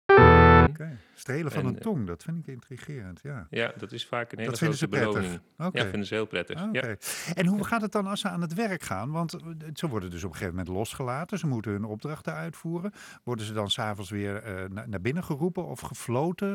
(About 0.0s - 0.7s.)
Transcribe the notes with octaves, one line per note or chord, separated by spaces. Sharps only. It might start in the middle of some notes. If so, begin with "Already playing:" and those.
G4
E2 B2 A4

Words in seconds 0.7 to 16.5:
Okay. Strelen van En, een tong, dat vind ik intrigerend. Ja. Ja, dat is vaak een hele Dat vinden grote ze beloning. Ja, vinden ze heel prettig. Ah, ja. En hoe gaat het dan als ze aan het werk gaan? Want eh, ze worden dus op een gegeven moment losgelaten. Ze moeten hun opdrachten uitvoeren. Worden ze dan s'avonds weer eh, na- naar binnen geroepen of gefloten?